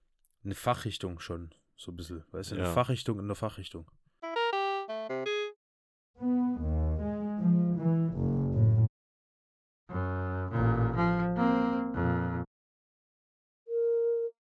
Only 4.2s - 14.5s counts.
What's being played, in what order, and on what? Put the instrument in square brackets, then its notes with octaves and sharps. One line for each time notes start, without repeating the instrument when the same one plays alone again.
[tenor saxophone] E4
A#4
G4
A3
C3
G#4
[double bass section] B3
D#2
G#3
F3
E3
F#1
A2
[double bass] F#2
A1 A#2
F3
A#3 C4
F2 A#2
[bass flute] A#4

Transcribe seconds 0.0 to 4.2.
eine Fachrichtung schon, so ein bisschen, weißt du, eine Ja. Fachrichtung in der Fachrichtung.